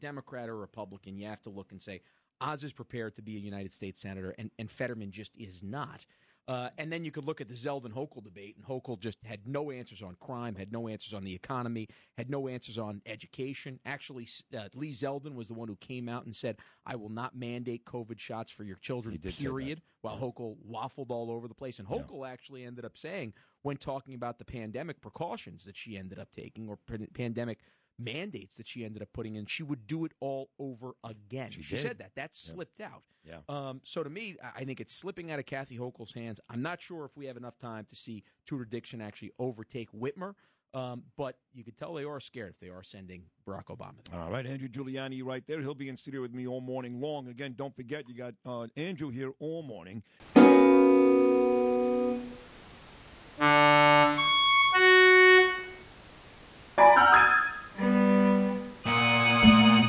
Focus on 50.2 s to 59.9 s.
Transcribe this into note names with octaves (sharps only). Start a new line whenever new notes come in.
B3 C#4 D#4 F#4 A#4 F5
D3
C#6
F#4
D5 G#5 A#5 B5 D7
F#5 A#5 E6 F6 G6
D#6 G#6 A6 D#7
G3 B3
A#2 F#5 D#6
A3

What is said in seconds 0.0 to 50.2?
Democrat or a Republican, you have to look and say, Oz is prepared to be a United States senator, and, and Fetterman just is not. Uh, and then you could look at the Zeldin Hochul debate, and Hochul just had no answers on crime, had no answers on the economy, had no answers on education. Actually, uh, Lee Zeldin was the one who came out and said, "I will not mandate COVID shots for your children." Period. While Hochul waffled all over the place, and Hochul actually ended up saying, when talking about the pandemic precautions that she ended up taking, or pan- pandemic mandates that she ended up putting in, she would do it all over again. She, did. said that. That slipped out. Yeah. Um, so to me, I I think it's slipping out of Kathy Hochul's hands. I'm not sure if we have enough time to see Tudor Dixon actually overtake Whitmer. Um, but you could tell they are scared if they are sending Barack Obama. there. All right, Andrew Giuliani right there. He'll be in studio with me all morning long. Again, don't forget, you got uh, Andrew here all morning.